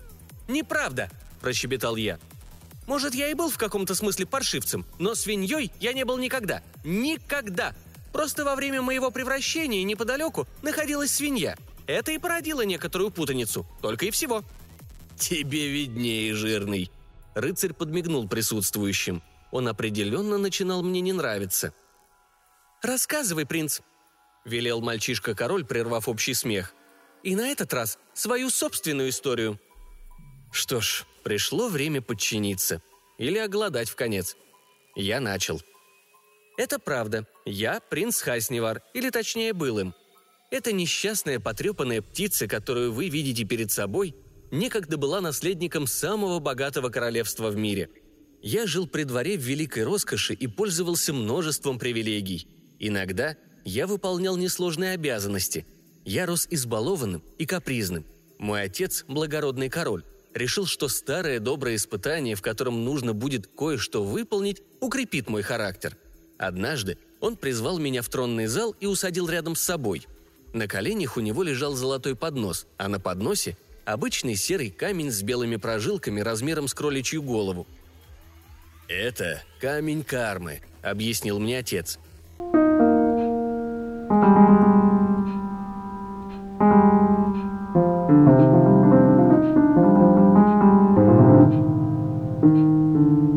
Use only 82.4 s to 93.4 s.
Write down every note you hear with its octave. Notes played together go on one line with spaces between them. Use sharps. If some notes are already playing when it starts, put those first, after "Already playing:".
Already playing: F4
D#4
A#3
G#3
G3
G#3
G#3
G3
G#3
G3
F3
D3
C3
D#3
F3
G3
D4
C4
D4
F4
D#4
D4
F3
G3
G3
F3
G3
G#3
G3
G#2
A#2
C3
D3
D#3
D#3
D3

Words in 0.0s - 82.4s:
«Неправда!»– прощебетал я. «Может, я и был в каком-то смысле паршивцем, но свиньей я не был никогда. Никогда! Просто во время моего превращения неподалеку находилась свинья. Это и породило некоторую путаницу, только и всего». «Тебе виднее, жирный», Рыцарь подмигнул присутствующим. Он определенно начинал мне не нравиться. «Рассказывай, принц»,— велел мальчишка-король, прервав общий смех. «И на этот раз свою собственную историю». Что ж, пришло время подчиниться. Или оголодать в конец. Я начал. Это правда. Я принц Хасневар, или точнее был им. Это несчастная потрепанная птица, которую вы видите перед собой, некогда была наследником самого богатого королевства в мире. Я жил при дворе в великой роскоши и пользовался множеством привилегий. Иногда я выполнял несложные обязанности. Я рос избалованным и капризным. Мой отец, благородный король, решил, что старое доброе испытание, в котором нужно будет кое-что выполнить, укрепит мой характер. Однажды он призвал меня в тронный зал и усадил рядом с собой. На коленях у него лежал золотой поднос, а на подносе– обычный серый камень с белыми прожилками размером с кроличью голову. «Это камень кармы»,– объяснил мне отец.